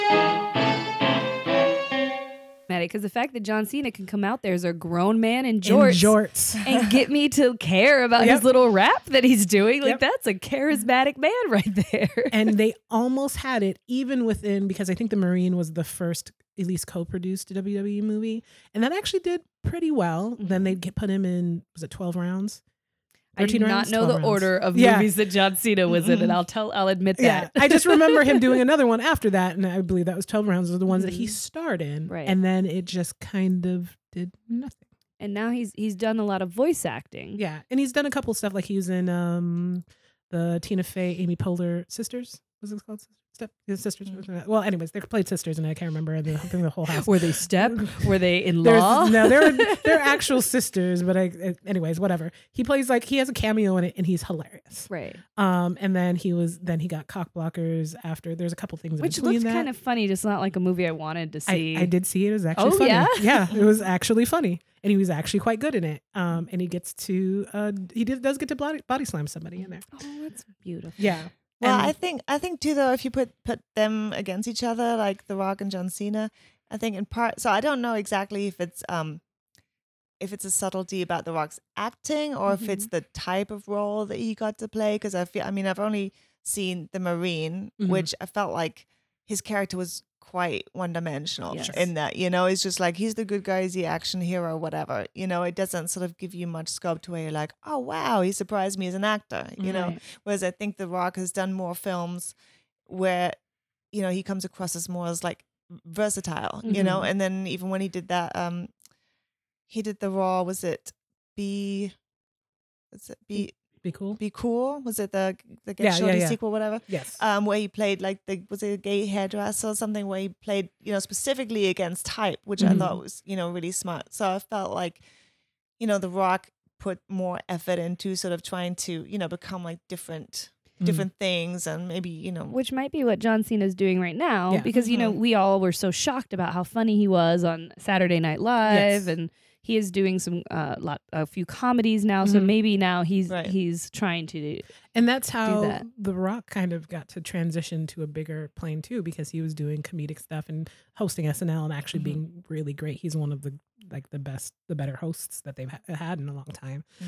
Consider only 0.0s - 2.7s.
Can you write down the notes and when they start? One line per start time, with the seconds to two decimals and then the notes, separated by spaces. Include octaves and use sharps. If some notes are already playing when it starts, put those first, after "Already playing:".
Already playing: G#4
0.10 E3 G#3 D#4
0.55 C3 E3 A3 C#4 E4 A4
1.01 C3 E3 A3 C#4 E4 C5
1.46 E3 C4 E4 C#5
1.92 C4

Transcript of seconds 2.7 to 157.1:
charismatic because the fact that John Cena can come out there as a grown man in In jorts, jorts. and get me to care about Yep. his little rap that he's doing, like Yep. that's a charismatic man right there. and they almost had it even within because I think the Marine was the first at least co-produced WWE movie, and that actually did pretty well. Then mm-hmm. they'd get put him in was it twelve rounds? I do not know the order of Yeah. movies that John Cena was in, and I'll tell, I'll admit Yeah, that. I just remember him doing another one after that, and I believe that was twelve rounds. Are the ones that he Mhm. starred in, Right. And then it just kind of did nothing. and now he's he's done a lot of voice acting. Yeah, and he's done a couple stuff like he was in um the Tina Fey, Amy Poehler sisters. Was it called Step his sisters? Well, anyways, they played sisters, and I can't remember the, I the whole house. Were they step? Were they in law? no, they're they're actual sisters, but I, anyways, whatever. He plays like he has a cameo in it, and he's hilarious. right. Um, and then he was then he got cock blockers after. There's a couple things Which in between looked that. kind of funny, just not like a movie I wanted to I, see. I did see it. It was actually Oh, funny. yeah? yeah, it was actually funny, and he was actually quite good in it. Um, and he gets to uh, he did, does get to body, body slam somebody in there. Oh, that's beautiful. Yeah. Well, And- I think I think too though if you put put them against each other like The Rock and John Cena, I think in part so I don't know exactly if it's um if it's a subtlety about The Rock's acting or if it's the type of role that he got to play because I feel I mean I've only seen The Marine Mhm. which I felt like his character was quite one dimensional Yes. in that you know it's just like he's the good guy he's the action hero whatever you know it doesn't sort of give you much scope to where you're like oh wow he surprised me as an actor you know Whereas I think The Rock has done more films where, you know, he comes across as more as like versatile, you know. Mhm. And then even when he did that, um, he did the Raw. Was it B? Was it Be Be cool. Be Cool? Was it the the Get Yeah, yeah, Shorty yeah. sequel, whatever? Yes. Um, where he played like the was it a gay hairdresser or something where he played you know specifically against type, which I Mhm. thought was you know really smart. So I felt like, you know, The Rock put more effort into sort of trying to you know become like different Mm. different things and maybe you know Which might be what John Cena's doing right now Yeah. because, you know, Mhm. we all were so shocked about how funny he was on Saturday Night Live Yes. and he is doing some uh lot a few comedies now so Mhm. maybe now he's Right. he's trying to do And that's how that. The Rock kind of got to transition to a bigger plane too, because he was doing comedic stuff and hosting SNL and actually Mhm. being really great. He's one of the like the best, the better hosts that they've ha- had in a long time.